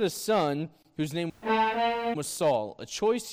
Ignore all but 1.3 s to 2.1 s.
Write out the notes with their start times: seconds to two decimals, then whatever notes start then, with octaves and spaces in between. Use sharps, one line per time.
1.47 A3
1.76 A#3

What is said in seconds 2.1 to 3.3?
was Saul, a choice